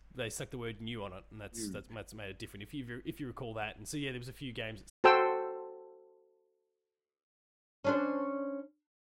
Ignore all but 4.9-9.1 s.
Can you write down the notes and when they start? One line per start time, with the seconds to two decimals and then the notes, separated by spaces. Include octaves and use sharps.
5.04 F#4 A4 C5 G5 E6
7.85 C#4 D4 C5